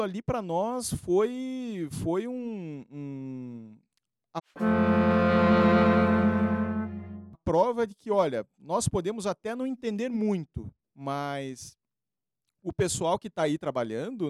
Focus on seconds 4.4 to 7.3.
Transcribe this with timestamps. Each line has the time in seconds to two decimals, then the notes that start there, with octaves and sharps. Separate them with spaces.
4.60 F#2 F3 G#3 A3 F4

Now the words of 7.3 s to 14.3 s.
prova de que, olha, nós podemos até não entender muito, mas o pessoal que está aí trabalhando